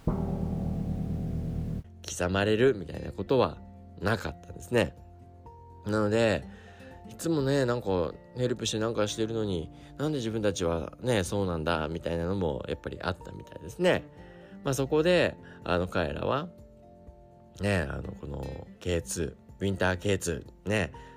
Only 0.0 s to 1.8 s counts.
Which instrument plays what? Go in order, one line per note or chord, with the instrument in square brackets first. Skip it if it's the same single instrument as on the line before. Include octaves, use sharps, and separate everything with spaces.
[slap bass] D#1 E2 F#3 G3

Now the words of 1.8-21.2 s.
刻まれるみたいなことはなかったんですね。なので、いつもね、なんかヘルプしてなんかしてるのに、なんで自分たちはね、そうなんだ、みたいなのもやっぱりあったみたいですね。まあそこで、あの彼らは、ね、あのこの K2、ウィンター K2、ね、